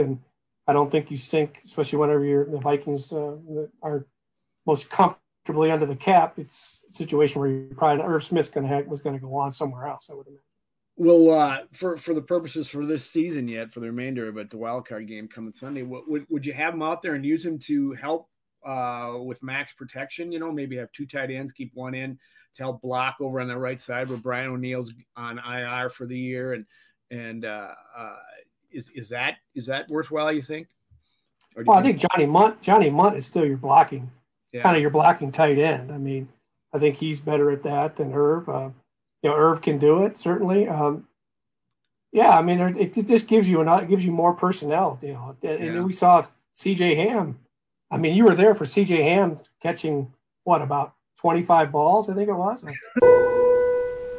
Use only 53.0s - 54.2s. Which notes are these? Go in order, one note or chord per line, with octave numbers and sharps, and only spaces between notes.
B4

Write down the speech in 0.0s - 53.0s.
and I don't think you sink, especially whenever you're the Vikings uh, are most comfortably under the cap. It's a situation where you're probably Irv Smith's going to was going to go on somewhere else. I would imagine. Well, uh, for for the purposes for this season yet, for the remainder of it, the wild card game coming Sunday, what, would would you have him out there and use him to help uh, with max protection. You know, maybe have two tight ends, keep one in to help block over on the right side where Brian O'Neill's on IR for the year. And and uh, uh, is is that is that worthwhile? You think? You well, think- I think Johnny Mundt Johnny Mundt is still your blocking, yeah. kind of your blocking tight end. I mean, I think he's better at that than Irv. Uh, you know, Irv can do it certainly. Um, yeah, I mean, it just gives you an, it gives you more personnel. You know, and yeah. we saw C.J. Ham I mean, you were there for CJ Ham catching what about 25 balls, I think it was.